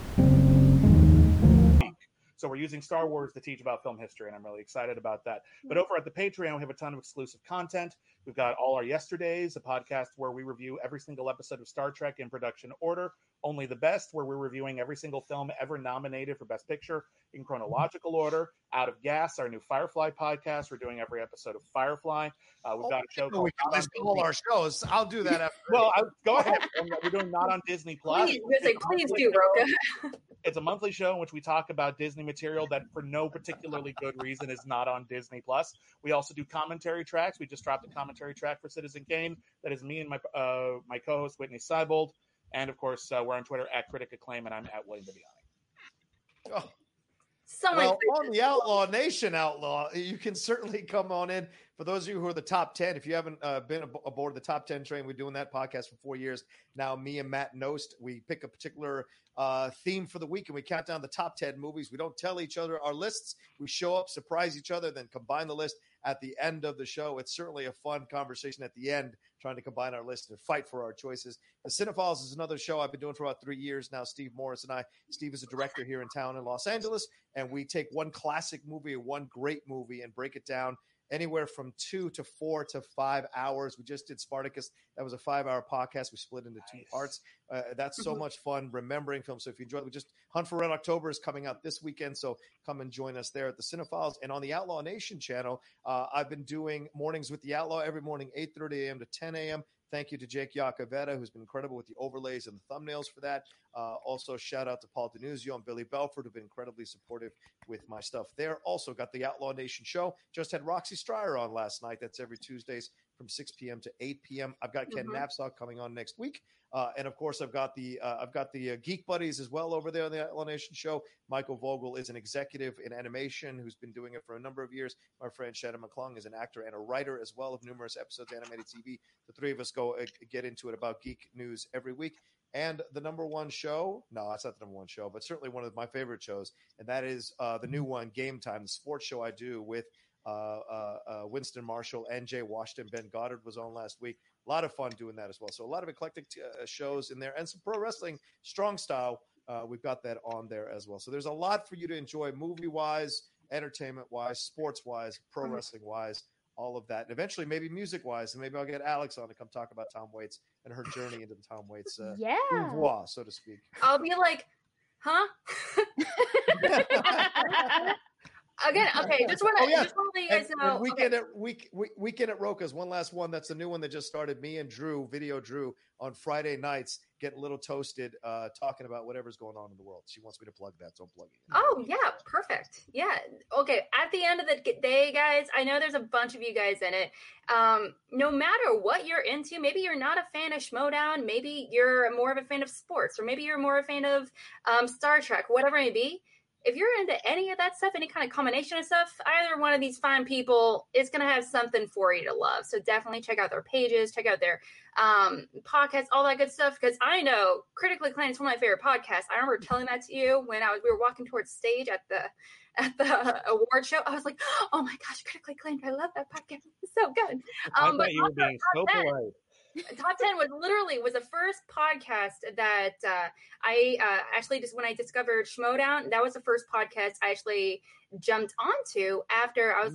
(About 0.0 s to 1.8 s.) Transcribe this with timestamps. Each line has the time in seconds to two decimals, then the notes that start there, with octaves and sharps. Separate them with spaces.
0.18 F#1 G3 C4
0.83 F1 D#2 G#2 G#3
1.42 D2 F3 A#3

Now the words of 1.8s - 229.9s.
week. So we're using Star Wars to teach about film history, and I'm really excited about that. But hmm. over at the Patreon, we have a ton of exclusive content. We've got All Our Yesterdays, a podcast where we review every single episode of Star Trek in production order. Only the Best, where we're reviewing every single film ever nominated for Best Picture in chronological order. Out of Gas, our new Firefly podcast. We're doing every episode of Firefly. Uh, we've got a show Oh, called we can list all our shows. I'll do that after. Well, I, go ahead. We're doing not on Disney Plus. Please, like, please do, Rocha. It's a monthly show in which we talk about Disney material that, for no particularly good reason, is not on Disney Plus. We also do commentary tracks. We just dropped a commentary track for Citizen Kane. That is me and my uh, my co-host Whitney Seibold, and of course uh, we're on Twitter at Critic Acclaim, and I'm at William Bibbiani. Oh, So well, on the Outlaw Nation Outlaw, you can certainly come on in. For those of you who are the top 10, if you haven't uh, been ab- aboard the top 10 train, we're doing that podcast for four years. Now, me and Matt Knost, we pick a particular uh, theme for the week and we count down the top 10 movies. We don't tell each other our lists. We show up, surprise each other, then combine the list at the end of the show. It's certainly a fun conversation at the end, trying to combine our list and fight for our choices. The Cinephiles is another show I've been doing for about three years now. Steve Morris and I. Steve is a director here in town in Los Angeles, and we take one classic movie, or one great movie, and break it down anywhere from two to four to five hours. We just did Spartacus. That was a five hour podcast. We split into two parts. Uh, that's so much fun remembering films. So if you enjoy, we just Hunt for Red October is coming out this weekend. So come and join us there at the Cinephiles and on the Outlaw Nation channel. Uh, I've been doing mornings with the Outlaw every morning, 8:30 a.m. to 10 a.m. Thank you to Jake Yacovetta, who's been incredible with the overlays and the thumbnails for that. Uh, also, shout out to Paul Denuzio and Billy Belford, who've been incredibly supportive with my stuff there. Also, got the Outlaw Nation show. Just had Roxy Stryer on last night. That's every Tuesdays from 6 p.m. to 8 p.m. I've got Ken Mhm. Napzok coming on next week, uh, and of course, I've got the uh, I've got the uh, Geek Buddies as well over there on the Outlaw Nation show. Michael Vogel is an executive in animation who's been doing it for a number of years. My friend Shannon McClung is an actor and a writer as well of numerous episodes of animated TV. The three of us go uh, get into it about geek news every week. And the number one show, no, that's not the number one show, but certainly one of my favorite shows, and that is uh, the new one, Game Time, the sports show I do with Winston Marshall and Jay Washington. Ben Goddard was on last week. A lot of fun doing that as well. So a lot of eclectic uh, shows in there, and some pro wrestling, strong style. Uh, we've got that on there as well. So there's a lot for you to enjoy, movie wise, entertainment wise, sports wise, pro Mhm. wrestling wise, all of that. And eventually, maybe music wise, and maybe I'll get Alex on to come talk about Tom Waits and her journey into the Tom Waits uh, yeah. oeuvre, so to speak. I'll be like, huh? Again, okay, just want to Oh, yeah. just want to let you guys and know. weekend okay. at week, week weekend at Rocha's one last one. That's the new one that just started. Me and Drew, video Drew, on Friday nights, getting a little toasted, uh, talking about whatever's going on in the world. She wants me to plug that, so I'm plugging it. Oh yeah, perfect. Yeah. Okay. At the end of the day, guys, I know there's a bunch of you guys in it. Um, no matter what you're into, maybe you're not a fan of Schmoedown, maybe you're more of a fan of sports, or maybe you're more a fan of um, Star Trek, whatever it may be. If you're into any of that stuff, any kind of combination of stuff, either one of these fine people is going to have something for you to love. So definitely check out their pages, check out their um, podcasts, all that good stuff. Because I know Critically Acclaimed is one of my favorite podcasts. I remember telling that to you when I was we were walking towards stage at the at the award show. I was like, "Oh my gosh, Critically Acclaimed! I love that podcast. It's so good." I Um, but thought you were being so polite. top 10 was literally was the first podcast that uh, i uh, actually just when i discovered schmoedown that was the first podcast i actually jumped onto after i was Mm.